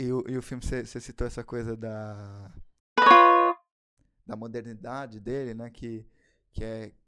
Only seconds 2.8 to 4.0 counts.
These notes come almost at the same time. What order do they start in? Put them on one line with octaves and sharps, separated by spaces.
B4 D#5 C#5 F4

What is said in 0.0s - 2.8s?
e, o, e o filme, você citou essa coisa da,